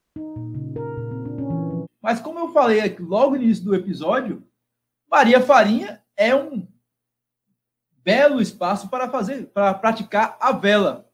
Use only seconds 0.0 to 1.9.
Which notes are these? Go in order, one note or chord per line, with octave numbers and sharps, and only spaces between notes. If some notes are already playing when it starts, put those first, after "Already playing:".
D#4
A#2
C#3
A#4
A#2
C4
D4
C#4
E3
F3